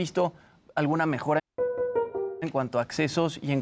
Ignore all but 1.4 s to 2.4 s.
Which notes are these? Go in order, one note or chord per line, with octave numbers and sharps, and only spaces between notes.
B4
B4
A#4
G4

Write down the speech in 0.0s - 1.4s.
visto alguna mejora